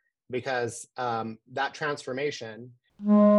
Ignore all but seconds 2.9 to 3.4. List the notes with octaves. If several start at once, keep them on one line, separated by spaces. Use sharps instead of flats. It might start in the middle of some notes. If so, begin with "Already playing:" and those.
G#3